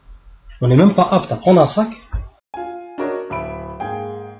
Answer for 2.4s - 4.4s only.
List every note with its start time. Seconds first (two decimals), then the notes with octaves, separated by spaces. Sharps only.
2.54 F4 G#5
2.98 D4 F#4 A#4 C#5 D#5
3.30 D1 E5 B5 D7
3.80 G#2 A#3 G#4 G5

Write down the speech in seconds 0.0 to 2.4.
on n'est même pas apte à prendre un sac